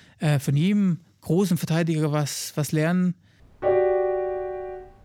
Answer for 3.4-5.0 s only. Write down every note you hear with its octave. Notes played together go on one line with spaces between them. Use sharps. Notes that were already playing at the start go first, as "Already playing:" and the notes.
F#4 G4 D5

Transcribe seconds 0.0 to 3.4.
äh, von jedem großen Verteidiger was, was lernen.